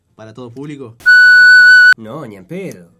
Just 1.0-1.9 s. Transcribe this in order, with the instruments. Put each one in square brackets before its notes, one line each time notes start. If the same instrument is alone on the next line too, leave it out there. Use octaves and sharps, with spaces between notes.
[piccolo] F#6